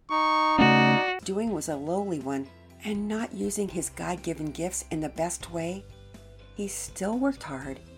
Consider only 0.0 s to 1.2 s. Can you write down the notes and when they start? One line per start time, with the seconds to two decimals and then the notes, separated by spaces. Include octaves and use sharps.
0.10 D#4 C#6
0.58 C#3 A3 C#4 F#4 D5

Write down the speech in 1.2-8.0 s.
doing was a lowly one and not using his God given gifts in the best way, he still worked hard